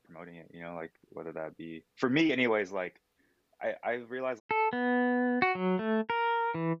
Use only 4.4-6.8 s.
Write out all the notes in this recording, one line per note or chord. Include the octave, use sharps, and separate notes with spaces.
A4
B3
F#4
F#3
A3
A#4
E3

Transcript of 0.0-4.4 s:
promoting it, you know, like whether that be for me anyways, like I I realize